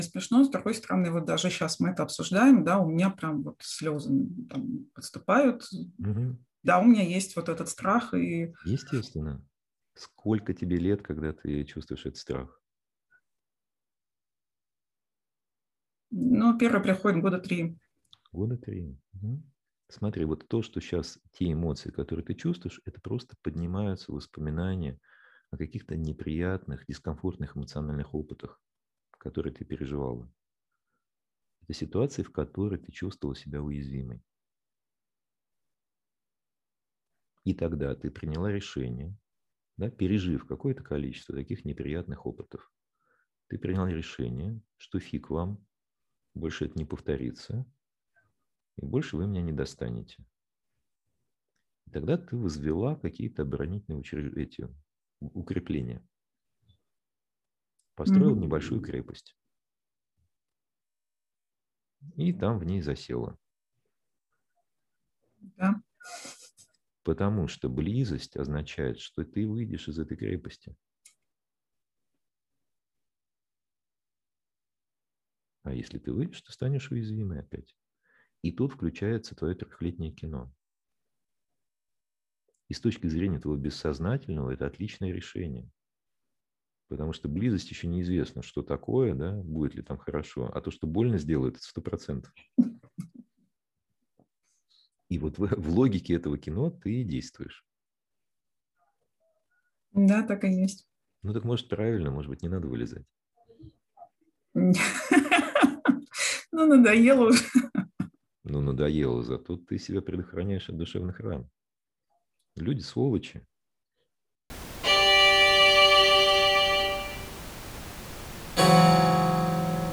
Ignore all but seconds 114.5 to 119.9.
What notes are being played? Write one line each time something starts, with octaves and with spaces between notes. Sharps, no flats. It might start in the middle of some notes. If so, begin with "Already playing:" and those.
G4 D5
G#2 C#3 E3 F#3 F#4